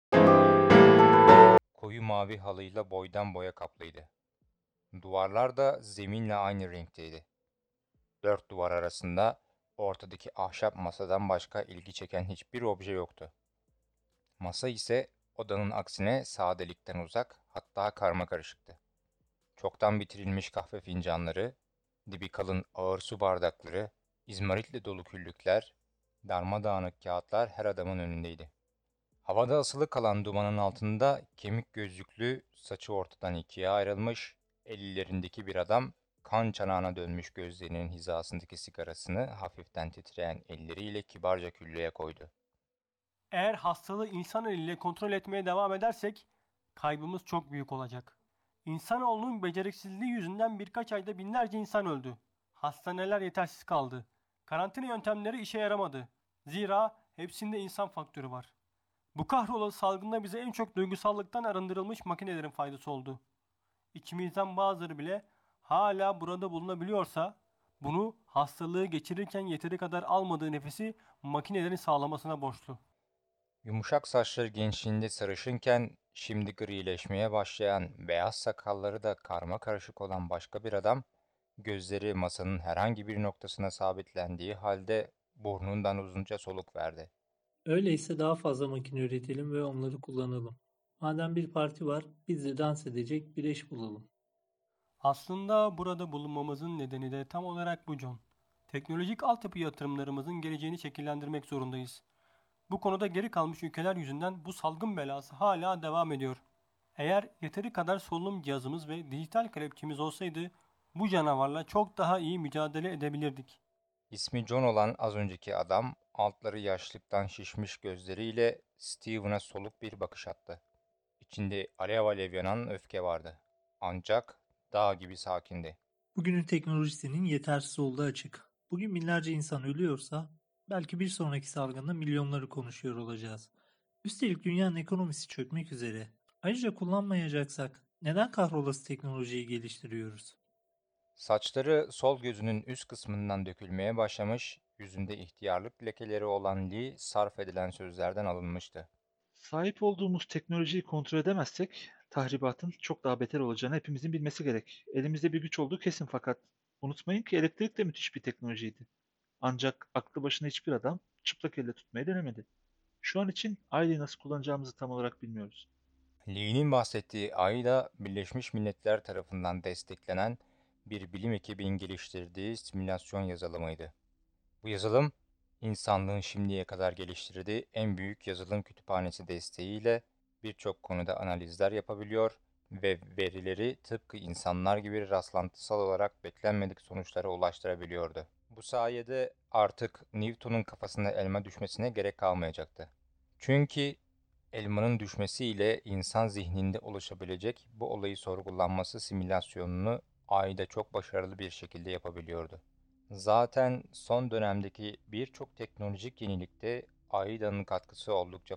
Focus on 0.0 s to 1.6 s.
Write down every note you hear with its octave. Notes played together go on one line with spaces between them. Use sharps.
G2 E3 G#3 C4 G#4
G4
A2 E3 G3 A#3
A4
B4
A2 F#3 A3 A4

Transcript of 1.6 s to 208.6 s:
koyu mavi halıyla boydan boya kaplıydı. Duvarlar da zeminle aynı renkteydi. Dört duvar arasında ortadaki ahşap masadan başka ilgi çeken hiçbir obje yoktu. Masa ise odanın aksine sadelikten uzak hatta karma karışıktı. Çoktan bitirilmiş kahve fincanları, dibi kalın ağır su bardakları, izmaritle dolu küllükler, darmadağınık kağıtlar her adamın önündeydi. Havada asılı kalan dumanın altında kemik gözlüklü, saçı ortadan ikiye ayrılmış, ellerindeki bir adam kan çanağına dönmüş gözlerinin hizasındaki sigarasını hafiften titreyen elleriyle kibarca küllüğe koydu. Eğer hastalığı insan eliyle kontrol etmeye devam edersek kaybımız çok büyük olacak. İnsanoğlunun beceriksizliği yüzünden birkaç ayda binlerce insan öldü. Hastaneler yetersiz kaldı. Karantina yöntemleri işe yaramadı. Zira hepsinde insan faktörü var. Bu kahrolası salgında bize en çok duygusallıktan arındırılmış makinelerin faydası oldu. İçimizden bazıları bile hala burada bulunabiliyorsa bunu hastalığı geçirirken yeteri kadar almadığı nefesi makinelerin sağlamasına borçlu. Yumuşak saçları gençliğinde sarışınken şimdi grileşmeye başlayan beyaz sakalları da karma karışık olan başka bir adam, gözleri masanın herhangi bir noktasına sabitlendiği halde burnundan uzunca soluk verdi. Öyleyse daha fazla makine üretelim ve onları kullanalım. Madem bir parti var, biz de dans edecek bir eş bulalım. Aslında burada bulunmamızın nedeni de tam olarak bu John. Teknolojik altyapı yatırımlarımızın geleceğini şekillendirmek zorundayız. Bu konuda geri kalmış ülkeler yüzünden bu salgın belası hala devam ediyor. Eğer yeteri kadar solunum cihazımız ve dijital kelepçemiz olsaydı bu canavarla çok daha iyi mücadele edebilirdik. İsmi John olan az önceki adam altları yaşlıktan şişmiş gözleriyle Steven'a soluk bir bakış attı. İçinde alev alev yanan öfke vardı. Ancak dağ gibi sakindi. Bugünün teknolojisinin yetersiz olduğu açık. Bugün binlerce insan ölüyorsa belki bir sonraki salgında milyonları konuşuyor olacağız. Üstelik dünyanın ekonomisi çökmek üzere. Ayrıca kullanmayacaksak neden kahrolası teknolojiyi geliştiriyoruz? Saçları sol gözünün üst kısmından dökülmeye başlamış, yüzünde ihtiyarlık lekeleri olan Lee sarf edilen sözlerden alınmıştı. Sahip olduğumuz teknolojiyi kontrol edemezsek tahribatın çok daha beter olacağını hepimizin bilmesi gerek. Elimizde bir güç olduğu kesin fakat unutmayın ki elektrik de müthiş bir teknolojiydi. Ancak aklı başına hiçbir adam çıplak elle tutmayı denemedi. Şu an için aileyi nasıl kullanacağımızı tam olarak bilmiyoruz. Lee'nin bahsettiği AIDA, Birleşmiş Milletler tarafından desteklenen bir bilim ekibinin geliştirdiği simülasyon yazılımıydı. Bu yazılım, insanlığın şimdiye kadar geliştirdiği en büyük yazılım kütüphanesi desteğiyle birçok konuda analizler yapabiliyor ve verileri tıpkı insanlar gibi rastlantısal olarak beklenmedik sonuçlara ulaştırabiliyordu. Bu sayede artık Newton'un kafasına elma düşmesine gerek kalmayacaktı. Çünkü elmanın düşmesiyle insan zihninde oluşabilecek bu olayı sorgulanması simülasyonunu ayda çok başarılı bir şekilde yapabiliyordu. Zaten son dönemdeki birçok teknolojik yenilikte AIDA'nın katkısı oldukça